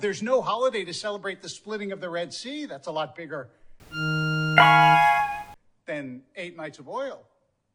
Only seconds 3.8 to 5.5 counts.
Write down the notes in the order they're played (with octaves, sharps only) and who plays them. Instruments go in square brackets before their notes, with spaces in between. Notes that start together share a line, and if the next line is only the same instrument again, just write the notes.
[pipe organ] D#3 F6
[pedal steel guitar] F5 B5 C#6 [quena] G#5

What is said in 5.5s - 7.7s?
than eight nights of oil,